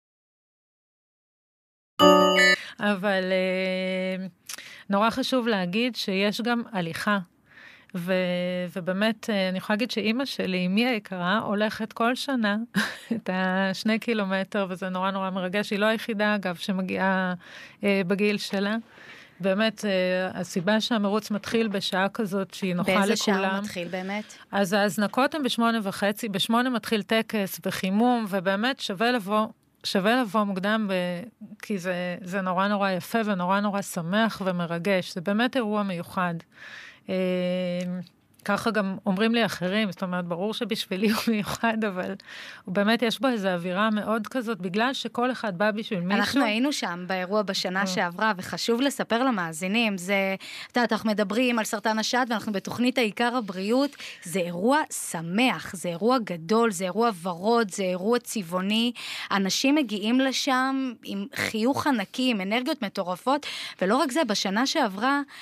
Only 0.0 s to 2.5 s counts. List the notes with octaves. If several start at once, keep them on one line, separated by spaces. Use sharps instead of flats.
F#3 D4 E4 D#6 F#7
D#5
A6 B6 C#7